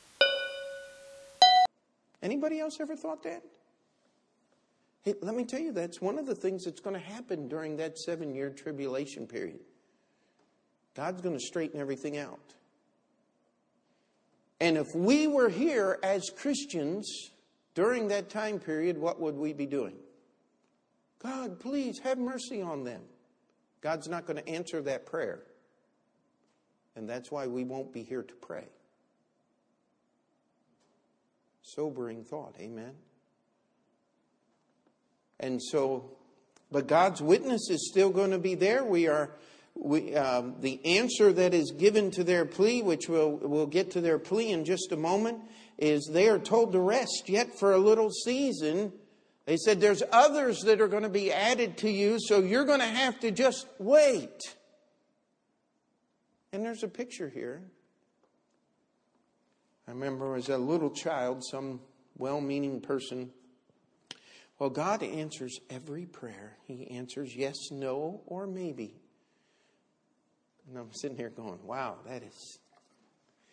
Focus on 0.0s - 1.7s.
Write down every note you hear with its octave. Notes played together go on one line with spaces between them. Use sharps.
C#5
F#5